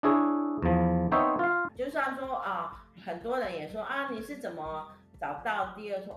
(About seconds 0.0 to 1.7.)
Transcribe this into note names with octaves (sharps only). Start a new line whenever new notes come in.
D4 E4 G#4 C#5
E2 F3
B3 C4 D#4 C5 C#5 E5
F4 F5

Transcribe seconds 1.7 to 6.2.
就算说啊，很多人也说啊，你是怎么找到第二春？